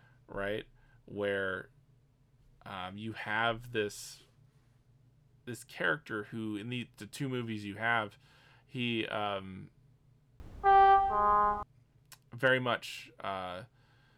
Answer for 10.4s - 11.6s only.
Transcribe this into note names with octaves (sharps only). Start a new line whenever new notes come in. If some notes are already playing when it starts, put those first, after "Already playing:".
G4
G#3